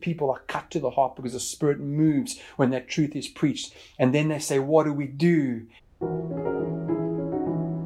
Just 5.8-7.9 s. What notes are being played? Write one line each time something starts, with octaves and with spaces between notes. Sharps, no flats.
E3 F#4 A#4
C#4
G#4
F#4 A#4
E3
E3 E4 G#4
C#4
D#4 F#4
E3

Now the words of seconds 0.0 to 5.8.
People are cut to the heart because the Spirit moves when that truth is preached. And then they say, What do we do?